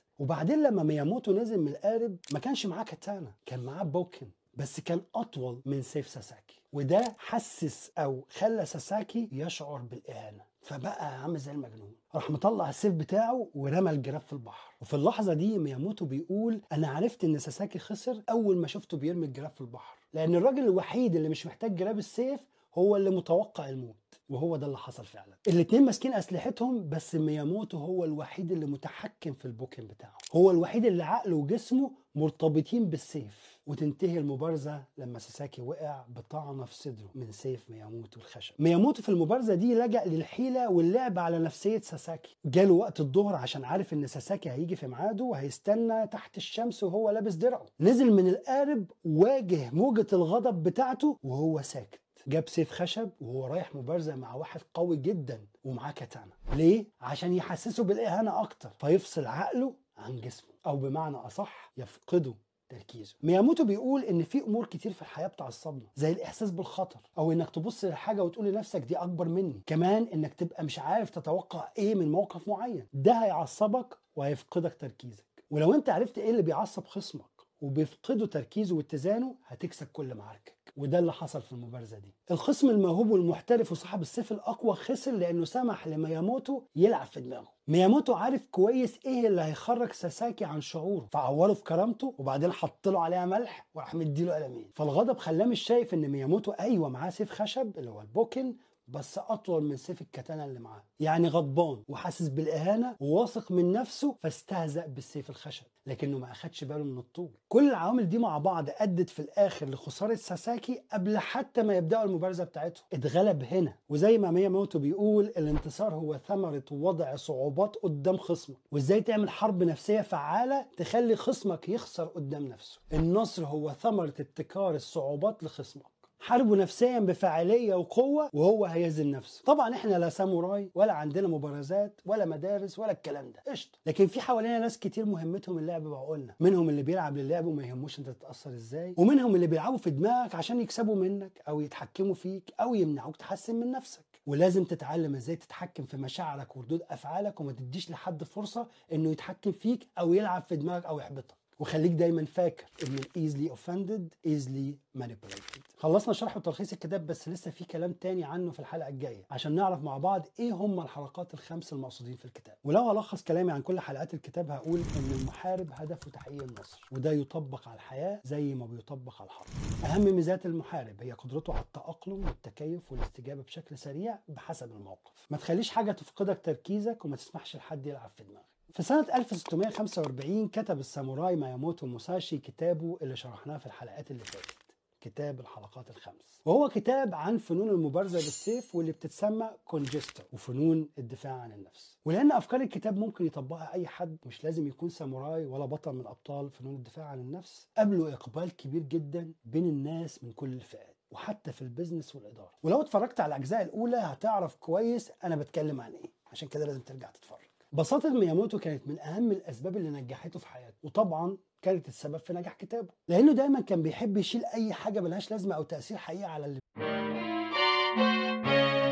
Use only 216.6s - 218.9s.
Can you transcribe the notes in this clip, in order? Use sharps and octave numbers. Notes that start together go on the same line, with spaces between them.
A2 D#3 G3
E4 F4
F#4 D5 A#5 C6 D6
A3 F#4 C5
C#3 C#4 C#5 D#5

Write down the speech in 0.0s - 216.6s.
وبعدين لما مياموتو نزل من القارب ما كانش معاه كاتانا كان معاه بوكن. بس كان أطول من سيف ساساكي. وده حسس أو خلى ساساكي يشعر بالإهانة. فبقى عامل زي المجنون. راح مطلع السيف بتاعه ورمى الجراب في البحر. وفي اللحظة دي مياموتو بيقول أنا عرفت إن ساساكي خسر أول ما شفته بيرمي الجراب في البحر. لأن الراجل الوحيد اللي مش محتاج جراب السيف هو اللي متوقع الموت. وهو ده اللي حصل فعلا. الاتنين ماسكين أسلحتهم بس مياموتو هو الوحيد اللي متحكم في البوكن بتاعه هو الوحيد اللي عقله وجسمه مرتبطين بالسيف. وتنتهي المبارزة لما ساساكي وقع بطعنة في صدره من سيف مياموتو الخشب. مياموتو في المبارزة دي لجأ للحيلة واللعب على نفسية ساساكي. جاله وقت الظهر عشان عارف إن ساساكي هيجي في ميعاده وهيستنى تحت الشمس وهو لابس درعه. نزل من القارب واجه موجة الغضب بتاعته وهو ساكت. جاب سيف خشب وهو رايح مبارزة مع واحد قوي جدا ومعاه كاتانا. ليه؟ عشان يحسسه بالإهانة أكتر. فيفصل عقله عن جسمه. أو بمعنى أصح يفقده تركيزه. مياموتو بيقول إن في أمور كتير في الحياة بتعصبنا زي الإحساس بالخطر أو إنك تبص للحاجة وتقول لنفسك دي أكبر مني. كمان إنك تبقى مش عارف تتوقع إيه من موقف معين. ده هيعصبك وهيفقدك تركيزك. ولو أنت عرفت إيه اللي بيعصب خصمك وبيفقدوا تركيزه واتزانه هتكسب كل معاركك وده اللي حصل في المبارزة دي. الخصم الموهوب والمحترف وصاحب السيف الأقوى خسر لأنه سمح لمياموتو يلعب في دماغه. مياموتو عارف كويس إيه اللي هيخرج ساساكي عن شعوره. فعوره في كرامته وبعدين حط له عليها ملح وراح مديله قلمين. فالغضب خلاه مش شايف إن مياموتو أيوه معاه سيف خشب اللي هو البوكن بس أطول من سيف الكتانه اللي معاه. يعني غضبان وحاسس بالإهانة وواثق من نفسه فاستهزأ بالسيف الخشب لكنه ما أخدش باله من الطول. كل العوامل دي مع بعض أدت في الآخر لخسارة ساساكي قبل حتى ما يبدأوا المبارزة بتاعتهم. اتغلب هنا وزي ما مياموتو بيقول الانتصار هو ثمرة وضع صعوبات قدام خصمك. وإزاي تعمل حرب نفسية فعالة تخلي خصمك يخسر قدام نفسه؟ النصر هو ثمرة ابتكار الصعوبات لخصمك. حاربه نفسيا بفاعلية وقوة وهو هيزن نفسه. طبعا إحنا لا ساموراي ولا عندنا مبارزات ولا مدارس ولا الكلام ده. قشطة. لكن في حوالينا ناس كتير مهمتهم اللعب بعقولنا. منهم اللي بيلعب للعب وما يهموش أنت تتأثر إزاي. ومنهم اللي بيلعبوا في دماغك عشان يكسبوا منك أو يتحكموا فيك أو يمنعوك تحسن من نفسك. ولازم تتعلم إزاي تتحكم في مشاعرك وردود أفعالك وما تديش لحد فرصة إنه يتحكم فيك أو يلعب في دماغك أو يحبطك. وخليك دايما فاكر إن ال easily offended easily manipulated خلصنا شرح وتلخيص الكتاب بس لسه في كلام تاني عنه في الحلقة الجاية عشان نعرف مع بعض إيه هم الحلقات الخمس المقصودين في الكتاب. ولو هلخص كلامي عن كل حلقات الكتاب هقول إن المحارب هدفه تحقيق النصر وده يطبق على الحياة زي ما بيطبق على الحرب. أهم ميزات المحارب هي قدرته على التأقلم والتكيف والاستجابة بشكل سريع بحسب الموقف. ما تخليش حاجة تفقدك تركيزك وما تسمحش لحد يلعب في دماغك. في سنة 1645 كتب الساموراي ماياموتو موساشي كتابه اللي شرحناه في الحلقات اللي فاتت كتاب الحلقات الخمس. وهو كتاب عن فنون المبارزة بالسيف واللي بتتسمى كينجوتسو وفنون الدفاع عن النفس. ولأن أفكار الكتاب ممكن يطبقها أي حد مش لازم يكون ساموراي ولا بطل من أبطال فنون الدفاع عن النفس قابله إقبال كبير جدا بين الناس من كل الفئات وحتى في ال business والإدارة. ولو اتفرجت على الأجزاء الأولى هتعرف كويس أنا بتكلم عن إيه. عشان كده لازم ترجع تتفرج. بساطة مياموتو كانت من أهم الأسباب اللي نجحته في حياته وطبعا كانت السبب في نجاح كتابه لأنه دايما كان بيحب يشيل أي حاجة ملهاش لازمة أو تأثير حقيقي على اللي